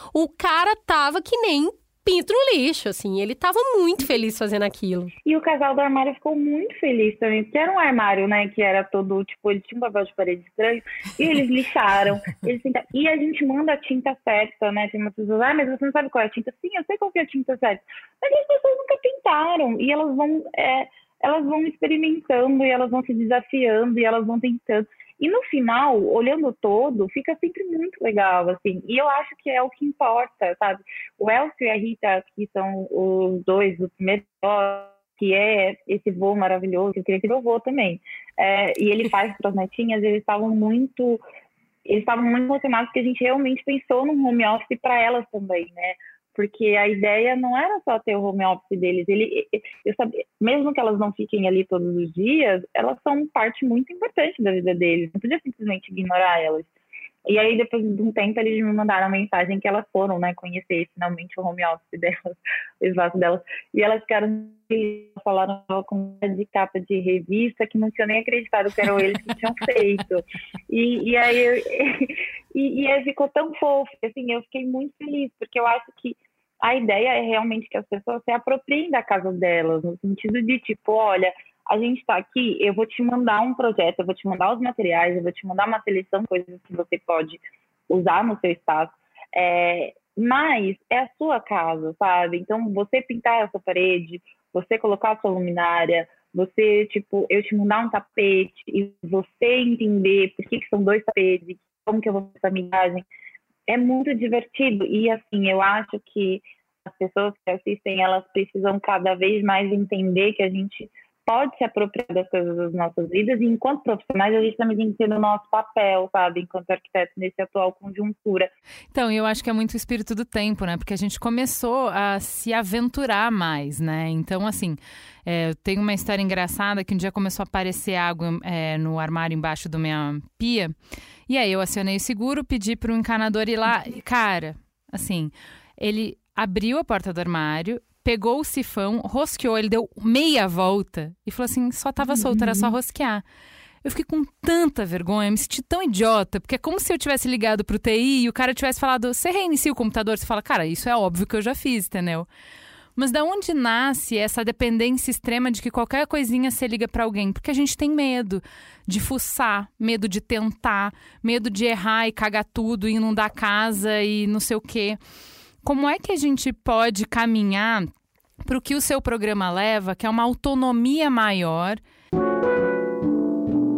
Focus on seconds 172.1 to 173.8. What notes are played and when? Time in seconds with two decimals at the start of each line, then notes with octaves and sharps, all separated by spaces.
172.13 F3 A3 C#4 F#4
172.43 B4
172.57 F#3 C#4 B4
173.02 F3 A3 D4
173.47 B2 G#3 D4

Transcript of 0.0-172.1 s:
O cara tava que nem pinto no lixo, assim. Ele tava muito feliz fazendo aquilo. E o casal do armário ficou muito feliz também, porque era um armário, né, que era todo, tipo, ele tinha um papel de parede estranho, e eles lixaram. eles tentaram... E a gente manda a tinta certa, né? Tem umas pessoas, ah, mas você não sabe qual é a tinta? Sim, eu sei qual é a tinta certa. Mas as pessoas nunca tentaram, e elas vão, é, elas vão experimentando, e elas vão se desafiando, e elas vão tentando. E no final, olhando todo, fica sempre muito legal, assim. E eu acho que é o que importa, sabe? O Elcio e a Rita, que são os dois, os primeiros que é esse voo maravilhoso, eu queria que eu voo também. É, e ele faz para as netinhas, eles estavam muito eles estavam muito emocionados porque a gente realmente pensou no home office para elas também, né? Porque a ideia não era só ter o home office deles. Ele, sabia, mesmo que elas não fiquem ali todos os dias, elas são parte muito importante da vida deles. Não podia simplesmente ignorar elas. E aí, depois de um tempo, eles me mandaram mensagem que elas foram, né, conhecer finalmente o home office delas, o espaço delas. E elas ficaram, falaram com de capa de revista que não tinham nem acreditado que eram eles que tinham feito. E, e aí, e, e aí ficou tão fofo, assim, eu fiquei muito feliz, porque eu acho que a ideia é realmente que as pessoas se apropriem da casa delas, no sentido de tipo, olha, a gente está aqui, eu vou te mandar um projeto, eu vou te mandar os materiais, eu vou te mandar uma seleção de coisas que você pode usar no seu espaço. É, mas é a sua casa, sabe? Então, você pintar essa parede, você colocar a sua luminária, você, tipo, eu te mandar um tapete e você entender por que, que são dois tapetes, como que eu vou fazer essa migagem, é muito divertido. E, assim, eu acho que as pessoas que assistem, elas precisam cada vez mais entender que a gente pode se apropriar das coisas das nossas vidas e enquanto profissionais a gente também tem que ter o nosso papel, sabe, enquanto arquiteto nesse atual conjuntura. Então, eu acho que é muito o espírito do tempo, né, porque a gente começou a se aventurar mais, né, então assim, é, eu tenho uma história engraçada que um dia começou a aparecer água é, no armário embaixo da minha pia, e aí eu acionei o seguro, pedi para o encanador ir lá, cara, assim, ele abriu a porta do armário, pegou o sifão, rosqueou, ele deu meia volta e falou assim: só tava solto, era só rosquear. Eu fiquei com tanta vergonha, me senti tão idiota, porque é como se eu tivesse ligado pro TI e o cara tivesse falado: você reinicia o computador? Você fala, cara, isso é óbvio que eu já fiz, entendeu? Mas da onde nasce essa dependência extrema de que qualquer coisinha você liga para alguém? Porque a gente tem medo de fuçar, medo de tentar, medo de errar e cagar tudo e inundar a casa e não sei o quê. Como é que a gente pode caminhar para o que o seu programa leva, que é uma autonomia maior